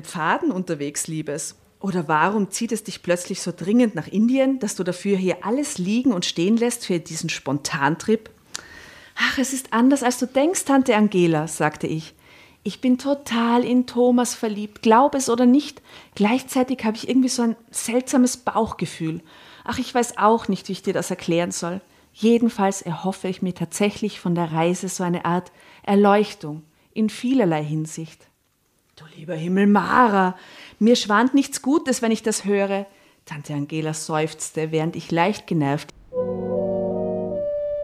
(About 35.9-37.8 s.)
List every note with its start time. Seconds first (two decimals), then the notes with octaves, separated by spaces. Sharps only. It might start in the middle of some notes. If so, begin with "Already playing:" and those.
36.14 G#2 D#3 F#3 A#3 B4
36.52 D5
36.91 D#5
37.30 D5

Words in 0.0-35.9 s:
Pfaden unterwegs, Liebes? Oder warum zieht es dich plötzlich so dringend nach Indien, dass du dafür hier alles liegen und stehen lässt für diesen Spontantrip? Ach, es ist anders, als du denkst, Tante Angela, sagte ich. Ich bin total in Thomas verliebt, glaub es oder nicht. Gleichzeitig habe ich irgendwie so ein seltsames Bauchgefühl. Ach, ich weiß auch nicht, wie ich dir das erklären soll. Jedenfalls erhoffe ich mir tatsächlich von der Reise so eine Art Erleuchtung in vielerlei Hinsicht. Du lieber Himmel, Mara, mir schwant nichts Gutes, wenn ich das höre. Tante Angela seufzte, während ich leicht genervt